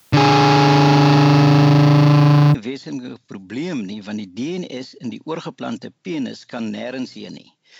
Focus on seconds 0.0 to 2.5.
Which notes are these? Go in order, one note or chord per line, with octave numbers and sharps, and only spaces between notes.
D3 G#4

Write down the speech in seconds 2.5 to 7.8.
'n wesenlike probleem nie want die DNS in die oorgeplante penis kan nêrens heen nie,